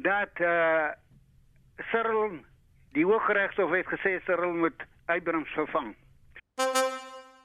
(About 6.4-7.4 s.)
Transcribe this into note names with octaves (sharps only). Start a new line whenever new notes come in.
C4
C4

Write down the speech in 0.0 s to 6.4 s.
dat eh uh, Cyril die Hooggeregshof het gesê Cyril moet Abrams vervang